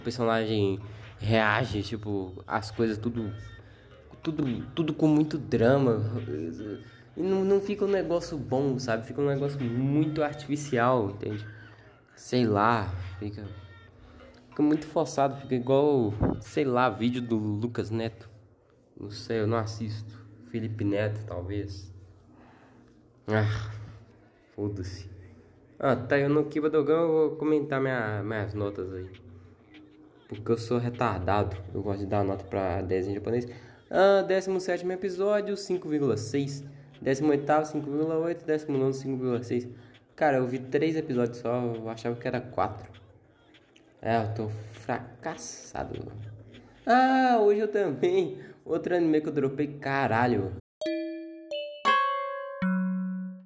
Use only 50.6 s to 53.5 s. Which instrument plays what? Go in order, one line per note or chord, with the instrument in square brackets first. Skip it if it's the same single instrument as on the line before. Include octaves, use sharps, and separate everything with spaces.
[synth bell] E4 D#5
D5 E7 F#7
[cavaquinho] C5 C#5 [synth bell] G#6 C7 F#7
[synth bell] F#3 F#6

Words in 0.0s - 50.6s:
personagem reage, tipo, as coisas tudo. Tudo, tudo com muito drama. E não, não fica um negócio bom, sabe? Fica um negócio muito artificial, entende? Sei lá, fica. Fica muito forçado, fica igual, sei lá, vídeo do Lucas Neto. Não sei, eu não assisto. Felipe Neto, talvez. Ah. Foda-se. Ah, tá, eu no Kiba Dogão eu vou comentar minha, minhas notas aí. Porque eu sou retardado. Eu gosto de dar nota pra desenho japonês. Ah, 17 episódio, 5,6. 18, 5,8. 19, 5,6. Cara, eu vi 3 episódios só. Eu achava que era 4. É, eu tô fracassado. Ah, hoje eu também. Outro anime que eu dropei, caralho.